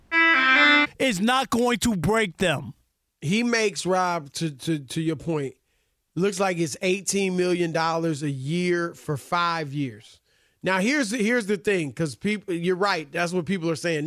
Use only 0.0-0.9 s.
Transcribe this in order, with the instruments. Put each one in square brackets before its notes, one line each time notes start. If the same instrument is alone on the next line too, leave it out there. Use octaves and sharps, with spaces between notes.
[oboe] E4
C4
D4